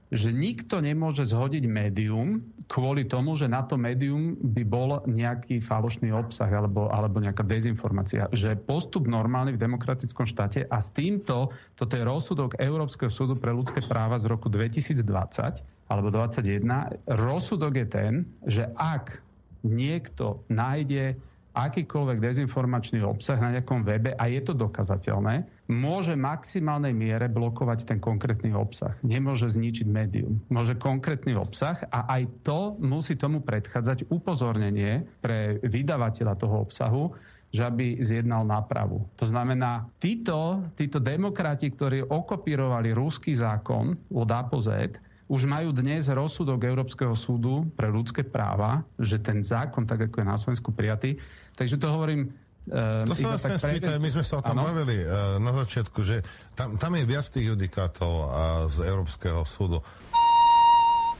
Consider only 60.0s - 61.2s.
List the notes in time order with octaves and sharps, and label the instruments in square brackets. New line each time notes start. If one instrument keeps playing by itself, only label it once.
[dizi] A#5